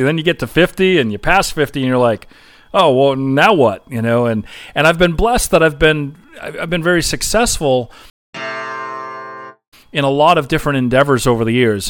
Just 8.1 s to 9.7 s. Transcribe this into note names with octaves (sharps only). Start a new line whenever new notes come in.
A2 C3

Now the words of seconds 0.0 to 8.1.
Then you get to 50 and you pass 50 and you're like, oh, well, now what? You know, and, and I've been blessed that I've been, I've been very successful